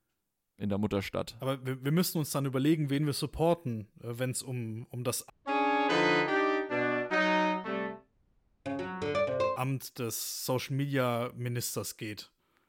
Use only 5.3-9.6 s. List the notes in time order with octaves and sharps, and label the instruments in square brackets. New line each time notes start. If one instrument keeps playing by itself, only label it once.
[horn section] C#4 D4 G#4 C#5
D3 F3 D#4 E4 B4
D4 D#4 G4
B2 D4
F#3 D#4
C3 G3 A3
[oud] C#3
F#3
D3
D5
C3
C5